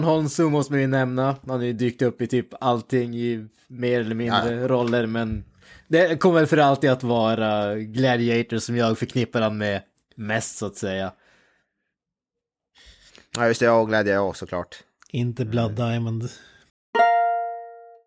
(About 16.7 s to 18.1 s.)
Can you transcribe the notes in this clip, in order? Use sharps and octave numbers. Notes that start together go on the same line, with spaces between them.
A#4 F5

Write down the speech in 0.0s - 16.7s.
Honsu måste man ju nämna. Han har ju dykt upp i typ allting i mer eller mindre roller, men det kommer för alltid att vara Gladiator som jag förknippar han med mest så att säga. Ja just det, jag glädjer jag också såklart. Inte Blood Diamond.